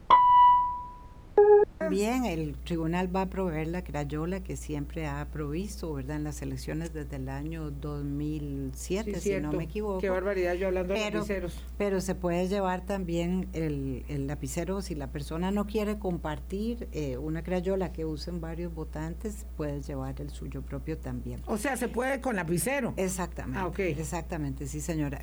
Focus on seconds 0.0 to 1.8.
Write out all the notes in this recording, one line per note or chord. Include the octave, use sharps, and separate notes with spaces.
B5
G#4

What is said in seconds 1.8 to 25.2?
También el tribunal va a proveer la crayola que siempre ha provisto, ¿verdad? En las elecciones desde el año 2007, si no me equivoco. Qué barbaridad yo hablando de lapiceros. Pero se puede llevar también el, el lapicero, si la persona no quiere compartir eh, una crayola que usen varios votantes, puede llevar el suyo propio también. O sea, se puede con lapicero. Exactamente. Ah, Exactamente, sí señora.